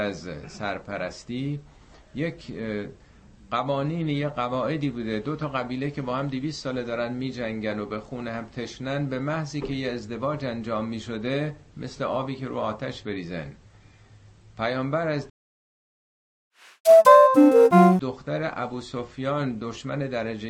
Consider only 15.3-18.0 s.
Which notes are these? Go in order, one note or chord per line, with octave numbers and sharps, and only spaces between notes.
E5
C5 D5
C4 D4
A#4
F#3 F4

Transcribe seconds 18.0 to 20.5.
دختر ابو سفیان دشمن درجه